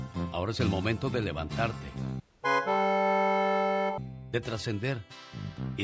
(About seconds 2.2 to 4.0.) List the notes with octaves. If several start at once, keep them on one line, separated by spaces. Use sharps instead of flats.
C#3 B4 G#5 C6
G3 A4